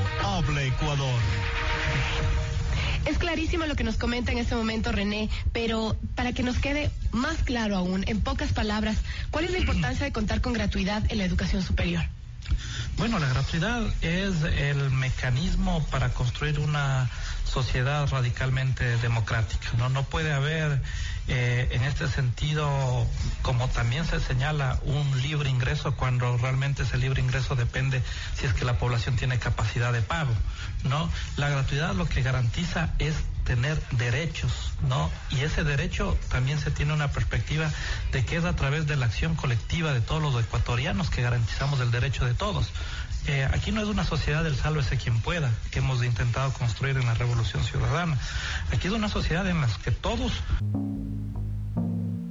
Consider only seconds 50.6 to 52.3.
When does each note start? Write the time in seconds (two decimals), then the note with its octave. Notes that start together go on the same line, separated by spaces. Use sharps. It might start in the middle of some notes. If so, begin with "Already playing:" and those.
Already playing: G#2
50.74 G#3 C#4
50.95 G#1
51.35 G#1
51.76 G#2 F3 A#3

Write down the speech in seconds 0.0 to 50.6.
Habla Ecuador. Es clarísimo lo que nos comenta en este momento René, pero para que nos quede más claro aún, en pocas palabras, ¿cuál es la importancia de contar con gratuidad en la educación superior? Bueno, la gratuidad es el mecanismo para construir una sociedad radicalmente democrática. No, no puede haber eh, en este sentido, como también se señala, un libre ingreso cuando realmente ese libre ingreso depende si es que la población tiene capacidad de pago. No, la gratuidad lo que garantiza es tener derechos, ¿no? Y ese derecho también se tiene una perspectiva de que es a través de la acción colectiva de todos los ecuatorianos que garantizamos el derecho de todos. Eh, aquí no es una sociedad del sálvese quien pueda que hemos intentado construir en la revolución ciudadana. Aquí es una sociedad en la que todos